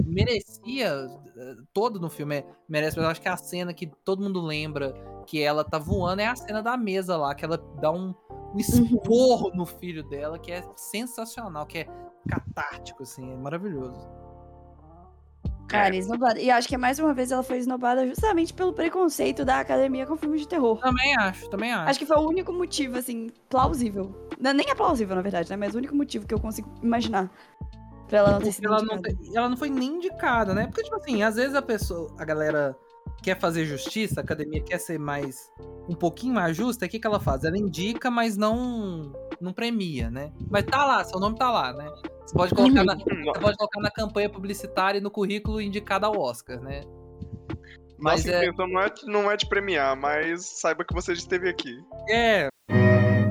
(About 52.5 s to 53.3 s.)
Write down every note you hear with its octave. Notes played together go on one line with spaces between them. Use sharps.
G#2 B2 G3 D#5